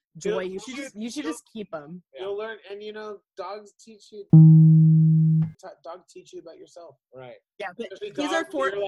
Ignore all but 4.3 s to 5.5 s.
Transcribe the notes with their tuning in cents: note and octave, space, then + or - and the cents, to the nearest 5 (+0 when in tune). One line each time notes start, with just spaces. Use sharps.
D#3 +35